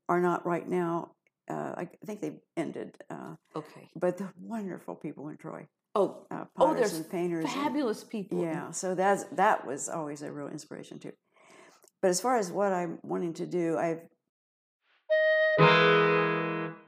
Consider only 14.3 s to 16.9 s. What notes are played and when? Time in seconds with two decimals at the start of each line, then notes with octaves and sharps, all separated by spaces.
15.10 D#5
15.58 E3 G#3 A#3 G#4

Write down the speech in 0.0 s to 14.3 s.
are not right now. Uh, I think they've ended. Uh, okay. but the wonderful people in Troy, Oh, uh, Oh, there's and painters, and- fabulous people. yeah, so that's that was always a real inspiration too. But as far as what I'm wanting to do, I